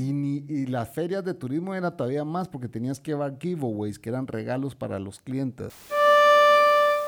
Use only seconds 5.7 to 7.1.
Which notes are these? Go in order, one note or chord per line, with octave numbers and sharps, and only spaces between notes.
D5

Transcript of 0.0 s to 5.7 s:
y, ni- y las ferias de turismo era todavía más porque tenías que llevar giveaways, que eran regalos para los clientes.